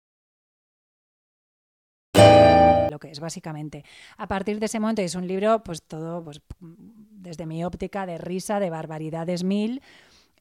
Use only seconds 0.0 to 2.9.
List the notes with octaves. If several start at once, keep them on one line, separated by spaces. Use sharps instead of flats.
E2 A2 D#4 D5 G5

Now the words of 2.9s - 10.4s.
lo que es, básicamente. A partir de ese momento es un libro, pues todo, pues desde mi óptica de risa, de barbaridades mil.